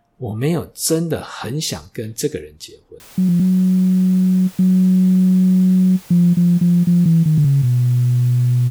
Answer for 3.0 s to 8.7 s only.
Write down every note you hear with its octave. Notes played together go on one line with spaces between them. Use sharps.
F#3
F3
F#3
F#3
F3
F3
F3
F3
E3
D#3
D3
C#3
B2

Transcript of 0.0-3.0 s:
我没有真的很想跟这个人结婚。